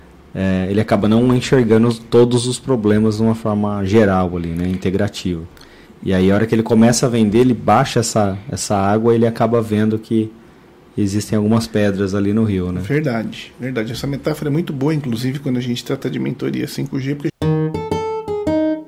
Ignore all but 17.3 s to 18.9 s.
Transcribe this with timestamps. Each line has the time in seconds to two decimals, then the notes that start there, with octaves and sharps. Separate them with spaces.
17.42 D#3
17.74 A4
17.91 A4
18.28 G#4
18.47 D#4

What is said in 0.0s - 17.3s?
é, ele acaba não enxergando todos os problemas de uma forma geral ali, né, integrativa. E aí, a hora que ele começa a vender, ele baixa essa, essa água e ele acaba vendo que existem algumas pedras ali no rio, né? Verdade, verdade. Essa metáfora é muito boa, inclusive, quando a gente trata de mentoria 5G, porque a